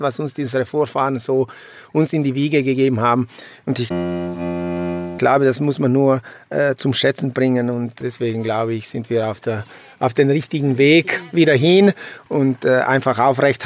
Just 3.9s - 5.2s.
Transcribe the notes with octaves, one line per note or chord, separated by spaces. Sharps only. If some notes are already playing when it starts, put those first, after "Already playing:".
Already playing: F2
F2